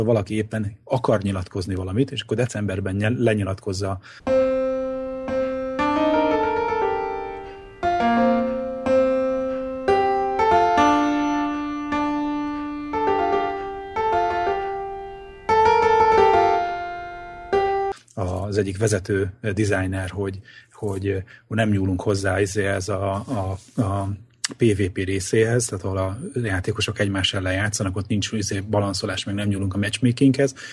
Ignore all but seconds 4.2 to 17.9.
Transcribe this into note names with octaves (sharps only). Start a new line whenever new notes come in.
C4
C4
D4
D#4
A#4
A4
A#4
A#4
A4
G4
F4
A#3
C4
C4
G4
A4
F4
D4
D4
A4
G4
F4
G4
A4
F4
F4
G4
A4
A#4
A4
A4
A4
G4
F4
G4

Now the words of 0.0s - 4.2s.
valaki éppen akar nyilatkozni valamit, és akkor decemberben lenyilatkozza